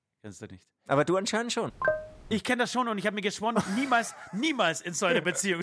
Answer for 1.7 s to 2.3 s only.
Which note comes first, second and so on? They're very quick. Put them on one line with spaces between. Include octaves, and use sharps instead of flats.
C6 G6 D#5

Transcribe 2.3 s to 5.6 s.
Ich kenne das schon und ich habe mir geschworen, niemals, niemals in so einer Beziehung